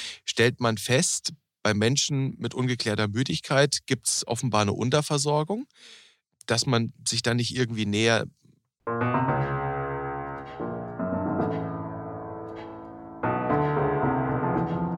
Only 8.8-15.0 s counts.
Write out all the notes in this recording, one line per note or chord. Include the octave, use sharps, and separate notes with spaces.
A#2
B2
C3
C#2 C#3
A#1 A#2
F#2
G2
G#1 G#2
A1 A2
B1 B2
D2 D3
C#2 C#3
C2 C3
B1 B2
F3
E2 E3
F2 F3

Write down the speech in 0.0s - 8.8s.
stellt man fest, bei Menschen mit ungeklärter Müdigkeit gibt es offenbar eine Unterversorgung, dass man sich da nicht irgendwie näher äh,